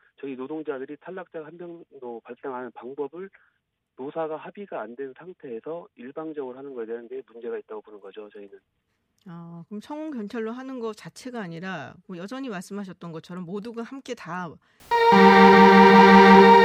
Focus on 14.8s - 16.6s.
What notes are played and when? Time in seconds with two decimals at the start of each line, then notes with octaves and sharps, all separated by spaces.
14.91 A#4
15.12 G3
15.33 A#4
15.53 G3
15.74 A#4
15.94 G3
16.14 A#4
16.35 A#4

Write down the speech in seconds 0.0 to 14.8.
저희 노동자들이 탈락자가 한 명도 발생하는 방법을 노사가 합의가 안 된 상태에서 일방적으로 하는 거에 대한 게 문제가 있다고 보는 거죠. 저희는. 아, 그럼 청원 경찰로 하는 것 자체가 아니라 뭐 여전히 말씀하셨던 것처럼 모두가 함께 다